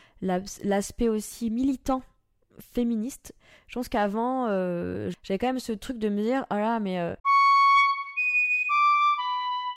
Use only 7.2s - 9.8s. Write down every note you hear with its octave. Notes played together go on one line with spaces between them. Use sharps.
C#6
D#7
D#7
D6
B5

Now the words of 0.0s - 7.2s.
l'aspect aussi militant féministe. Je pense qu'avant, euh, j'avais quand même ce truc de me dire, ah là, mais